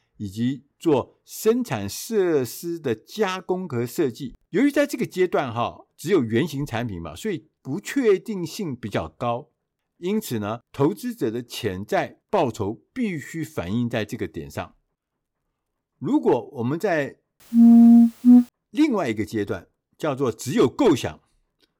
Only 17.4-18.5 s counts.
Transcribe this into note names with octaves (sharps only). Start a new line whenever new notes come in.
A#3
B3